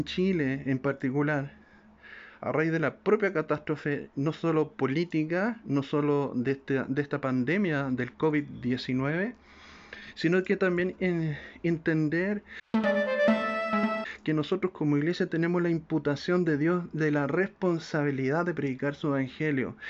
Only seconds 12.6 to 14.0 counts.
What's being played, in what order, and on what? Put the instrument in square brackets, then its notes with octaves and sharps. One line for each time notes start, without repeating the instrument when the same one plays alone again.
[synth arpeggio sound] A3
[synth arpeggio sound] G#3 [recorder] D5
[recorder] D5
C5
D5
[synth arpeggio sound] A3 [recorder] E5
[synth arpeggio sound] G#3
A3